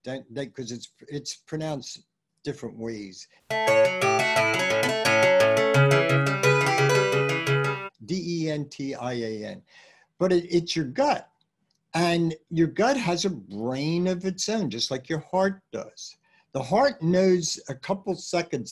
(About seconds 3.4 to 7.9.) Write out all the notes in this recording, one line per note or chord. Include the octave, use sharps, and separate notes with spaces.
A3
A2 C#5
F#3
A2 G4
A3 F#4
A2 E4
F#3
C#4
A2
B3
A3
A2 C#4
F#3
A2
A3
C#3
E3
C#3
G3
C#3 B4
E3
G4
C#3
B4
G3
C#3
E3
C#3
G3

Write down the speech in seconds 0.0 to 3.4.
because it's it's pronounced different ways.